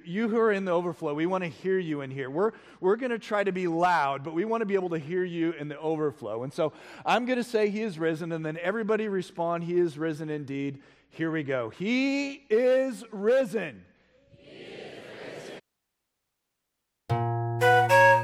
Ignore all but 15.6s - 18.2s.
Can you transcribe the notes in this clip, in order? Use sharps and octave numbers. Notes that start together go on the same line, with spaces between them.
A#2
B4 F#5
C#5 A#5 D7 E7